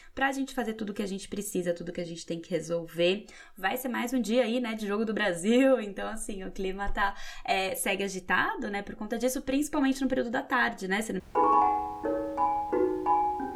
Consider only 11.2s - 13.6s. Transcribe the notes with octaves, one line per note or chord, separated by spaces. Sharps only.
D#4 G#4 B4 G#5 B5
A#5 C#6
G#5 B5
F#5 A#5
D#4 A#4 C#5
G#5 B5
D#4 F#4 B4
G#5 B5
C#4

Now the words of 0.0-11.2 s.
pra gente fazer tudo que a gente precisa, tudo que a gente tem que resolver. Vai ser mais um dia aí, né, de jogo do Brasil, então assim, o clima tá, é, segue agitado, né, por conta disso, principalmente no período da tarde, né, se não